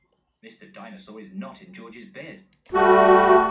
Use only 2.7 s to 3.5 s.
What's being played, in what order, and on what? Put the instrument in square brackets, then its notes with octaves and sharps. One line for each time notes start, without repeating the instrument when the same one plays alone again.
[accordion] G3 A3 F#4